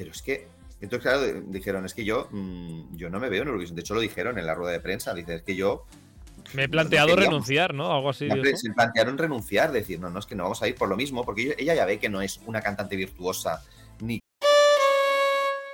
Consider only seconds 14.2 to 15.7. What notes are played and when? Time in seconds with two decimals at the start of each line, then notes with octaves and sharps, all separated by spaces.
14.43 D5
14.78 C#5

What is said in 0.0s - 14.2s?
pero es que. Entonces, claro, de- dijeron, es que yo, mm, yo no me veo en Eurovisión. De hecho, lo dijeron en la rueda de prensa. Dicen, es que yo. me he planteado no renunciar, ¿no? Algo así. Se plantearon renunciar, decir, no, no, es que no vamos a ir por lo mismo, porque ella- ya ve que no es una cantante virtuosa, ni